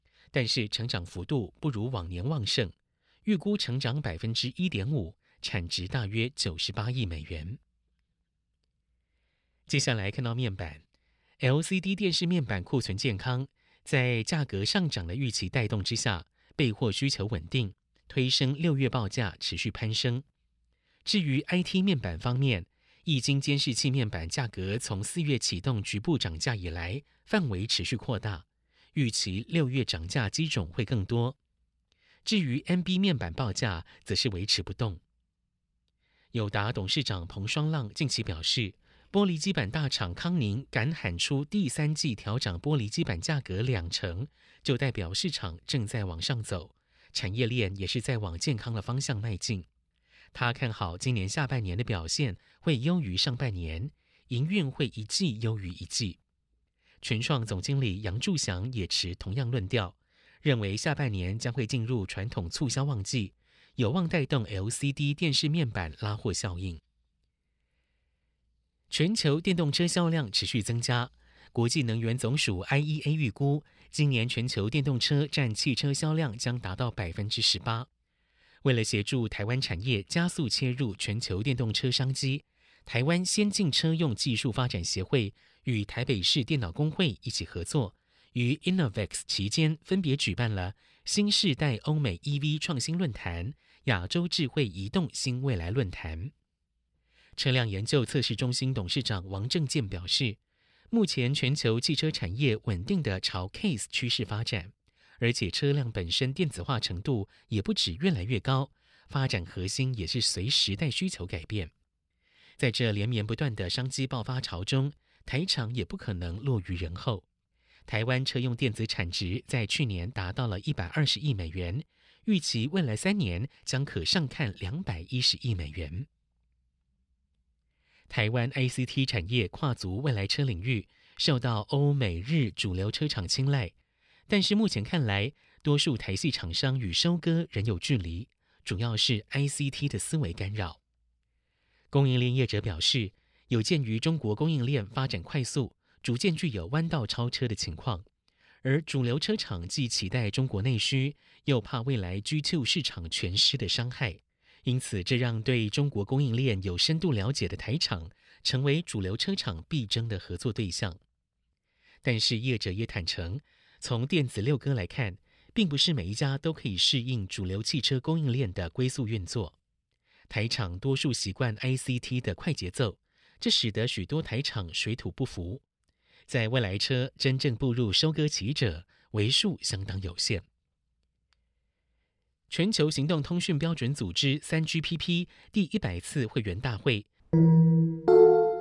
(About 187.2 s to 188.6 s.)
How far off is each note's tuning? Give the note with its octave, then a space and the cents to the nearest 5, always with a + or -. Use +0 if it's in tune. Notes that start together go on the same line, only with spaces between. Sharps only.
E3 -5 A#4 +35
F#4 -25 A4 +0 F5 +0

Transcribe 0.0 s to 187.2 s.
但是成长幅度不如往年旺盛，预估成长百分之一点五，产值大约九十八亿美元。接下来看到面板，LCD 电视面板库存健康，在价格上涨的预期带动之下，备货需求稳定，推升六月报价持续攀升。至于 IT 面板方面，液晶监视器面板价格从四月启动局部涨价以来，范围持续扩大，预期六月涨价机种会更多。至于 NB 面板报价，则是维持不动。友达董事长彭双浪近期表示，玻璃基板大厂康宁敢喊出第三季调涨玻璃基板价格两成，就代表市场正在往上走，产业链也是在往健康的方向迈进。他看好今年下半年的表现会优于上半年，营运会一季优于一季。群创总经理杨柱祥也持同样论调，认为下半年将会进入传统促销旺季，有望带动 LCD 电视面板拉货效应。全球电动车销量持续增加，国际能源总署 IEA 预估，今年全球电动车占汽车销量将达到百分之十八。为了协助台湾产业加速切入全球电动车商机，台湾先进车用技术发展协会与台北市电脑工会一起合作，于 Innovex 期间分别举办了 新世代欧美 EV 创新论坛、亚洲智慧移动新未来论坛。车辆研究测试中心董事长王正健表示，目前全球汽车产业稳定的朝 CASE 趋势发展。而且车辆本身电子化程度也不止越来越高，发展核心也是随时代需求改变。在这连绵不断的商机爆发潮中，台厂也不可能落于人后。台湾车用电子产值在去年达到了一百二十亿美元，预期未来三年将可上看两百一十亿美元。台湾 ICT 产业跨足未来车领域，受到欧美日主流车厂青睐。但是目前看来，多数台系厂商与收割仍有距离，主要是 ICT 的思维干扰。供应链业者表示，有鉴于中国供应链发展快速，逐渐具有弯道超车的情况，而主流车厂既期待中国内需，又怕未来 G2 市场全失的伤害，因此这让对中国供应链有深度了解的台厂，成为主流车厂必争的合作对象。但是业者也坦诚，从电子六哥来看，并不是每一家都可以适应主流汽车供应链的龟速运作。台厂多数习惯 ICT 的快节奏，这使得许多台厂水土不服。在未来车真正步入收割期者，为数相当有限。全球行动通讯标准组织 3GPP 第一百次会员大会